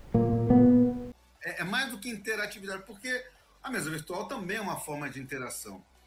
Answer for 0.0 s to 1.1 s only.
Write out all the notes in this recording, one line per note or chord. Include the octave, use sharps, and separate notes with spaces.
A#2 A#3
A#2
A#2 B3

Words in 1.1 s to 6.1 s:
É, mais do que interatividade, porque a mesa virtual também é uma forma de interação.